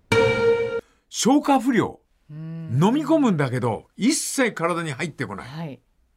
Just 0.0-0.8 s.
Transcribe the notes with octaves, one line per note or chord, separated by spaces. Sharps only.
A#4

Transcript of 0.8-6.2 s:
消化不良。飲み込むんだけど、一切体に入ってこない。はい